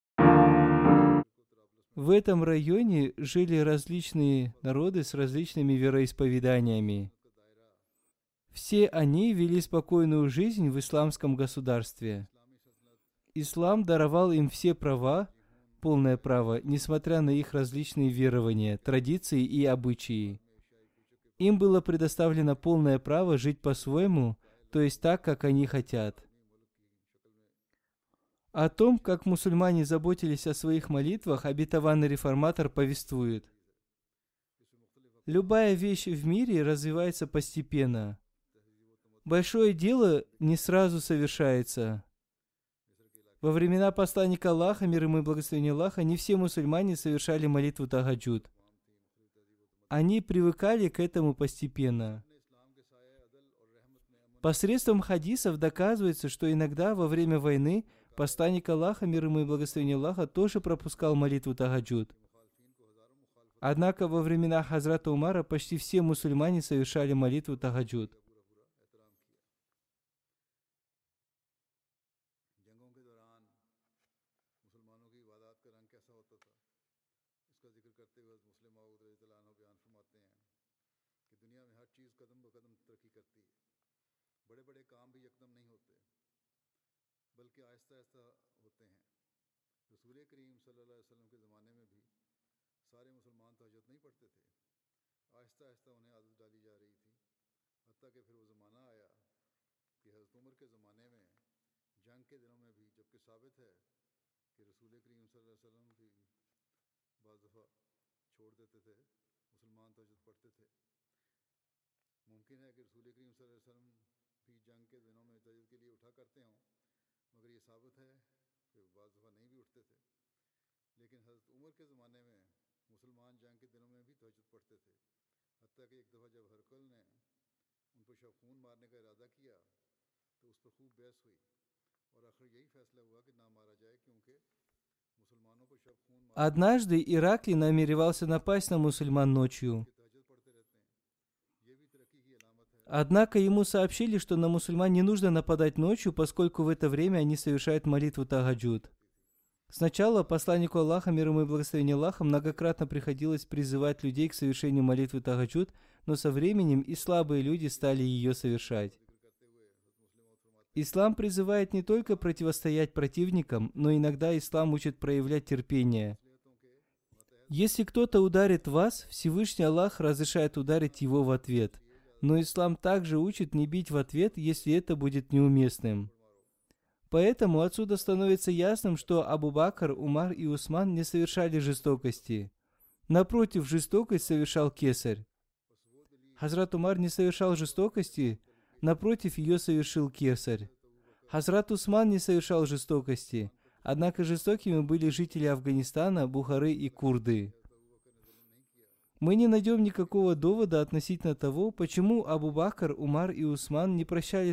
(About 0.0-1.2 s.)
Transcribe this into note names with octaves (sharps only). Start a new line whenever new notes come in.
D#2 D3 F3 A#3
F2 D3 G3 A#3